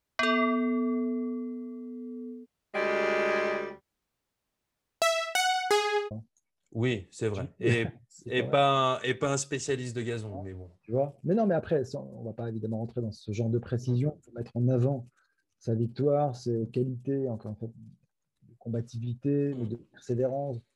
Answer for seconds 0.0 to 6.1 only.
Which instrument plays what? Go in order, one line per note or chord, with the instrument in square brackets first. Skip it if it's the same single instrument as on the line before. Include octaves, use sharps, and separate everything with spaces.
[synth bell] B3 A4
[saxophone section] D2 G3 G#3
[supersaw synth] E5
F#5
G#4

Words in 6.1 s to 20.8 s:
Hein. Oui, c'est vrai. Et, et, Pas un, et pas un spécialiste de gazon. Mais bon. Tu vois? Mais non, mais après, on ne va pas évidemment rentrer dans ce genre de précision. Il faut mettre en avant sa victoire, ses qualités, encore de combativité, de persévérance,